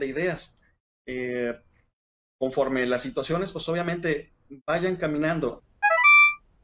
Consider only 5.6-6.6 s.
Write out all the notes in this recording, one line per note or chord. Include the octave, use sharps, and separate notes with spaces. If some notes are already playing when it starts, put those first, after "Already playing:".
G#5
E5
B5
D6